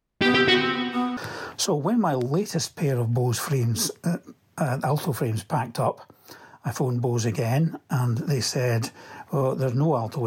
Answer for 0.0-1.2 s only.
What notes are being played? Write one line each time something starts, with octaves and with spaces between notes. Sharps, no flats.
B3 G4
C4 G4
B3 F#4
C4
B3
B3